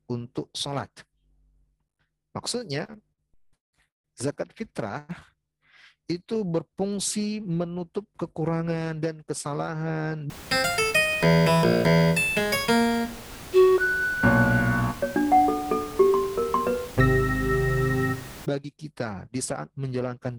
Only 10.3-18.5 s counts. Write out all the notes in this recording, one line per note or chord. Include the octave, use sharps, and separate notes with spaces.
C4
F5
A4
D#5
E2
E3
A#1
E2
A5
G#3
C#5
A#3
F#4
F#6
B1 A#2
C#5
D4
F#5
A4
A4
G4
C6
A#4
C6
B4
G#1 C3 G4 E6 A#6